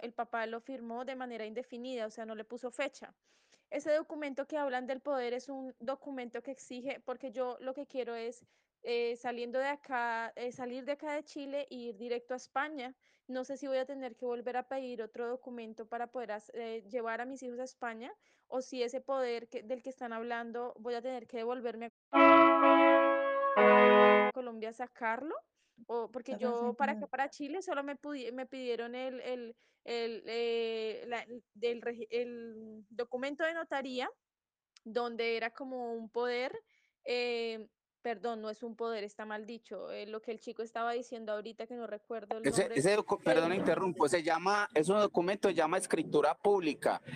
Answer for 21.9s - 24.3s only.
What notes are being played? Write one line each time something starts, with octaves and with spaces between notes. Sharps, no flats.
C#4 E4 E5
C#4 E4 C#5
G#3 B3 B4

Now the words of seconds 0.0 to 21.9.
El papá lo firmó de manera indefinida, o sea, no le puso fecha. Ese documento que hablan del poder es un documento que exige, porque yo lo que quiero es eh, saliendo de acá, eh, salir de acá de Chile e ir directo a España. No sé si voy a tener que volver a pedir otro documento para poder eh, llevar a mis hijos a España o si ese poder que- del que están hablando voy a tener que devolverme a